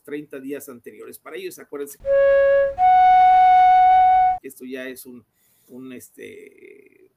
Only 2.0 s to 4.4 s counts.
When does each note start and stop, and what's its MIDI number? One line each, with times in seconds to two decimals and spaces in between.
2.05 2.64 73
2.79 4.28 78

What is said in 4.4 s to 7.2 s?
que esto ya es un, un, este,